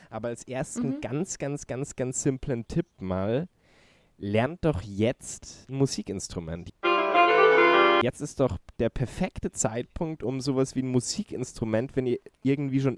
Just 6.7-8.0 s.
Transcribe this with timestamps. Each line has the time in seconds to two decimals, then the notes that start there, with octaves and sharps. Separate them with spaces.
6.83 G3 F4
6.98 E4
7.05 A2
7.13 F4
7.27 E3 A4
7.38 G4
7.42 A4
7.50 C#3
7.57 F4
7.72 G3